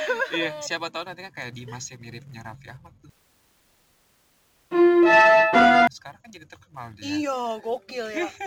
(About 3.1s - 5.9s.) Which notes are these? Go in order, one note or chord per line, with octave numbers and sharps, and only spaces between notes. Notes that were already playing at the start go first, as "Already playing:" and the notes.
F4
E5 A5
B3 F5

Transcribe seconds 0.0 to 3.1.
Iya siapa tahu nanti kan kayak Dimas yang miripnya Raffi Ahmad tuh.